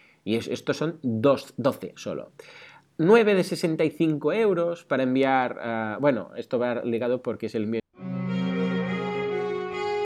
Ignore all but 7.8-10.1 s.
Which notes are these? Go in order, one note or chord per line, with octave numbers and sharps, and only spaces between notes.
C3 F#3
A#4
A#4
G#4
F#4
G#4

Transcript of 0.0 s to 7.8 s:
Y estos son 12 solo. 9 de 65 euros para enviar, eh, bueno, esto va ligado porque es el envío